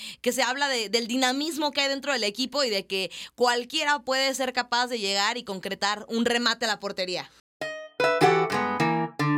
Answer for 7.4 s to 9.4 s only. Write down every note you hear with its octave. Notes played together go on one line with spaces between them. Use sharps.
D#5
B4 E5
E3 F#4 G4 A4 F#5
G2 G#3 B3
E3 A#3
D3